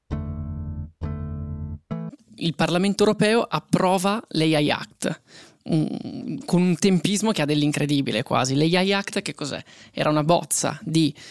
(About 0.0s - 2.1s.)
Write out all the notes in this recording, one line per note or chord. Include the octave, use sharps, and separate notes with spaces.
F#1 E2 D3 A3
F#1 E2 D3 A3
E3 A3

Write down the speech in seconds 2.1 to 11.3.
il Parlamento europeo approva l'AI Act. Un, con un tempismo che ha dell'incredibile quasi. L'AI Act che cos'è? Era una bozza di